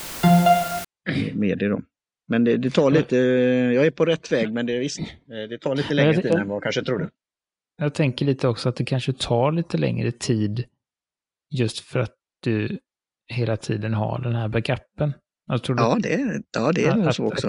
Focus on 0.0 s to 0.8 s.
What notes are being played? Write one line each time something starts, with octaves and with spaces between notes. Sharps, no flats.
F3 F5
F5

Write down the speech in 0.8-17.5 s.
med det då. Men det, det tar lite, jag är på rätt väg men det, visst, det tar lite längre tid än vad jag kanske trodde. Jag tänker lite också att det kanske tar lite längre tid just för att du hela tiden har den här backupen. Alltså, ja, det, ja, det är att, så också.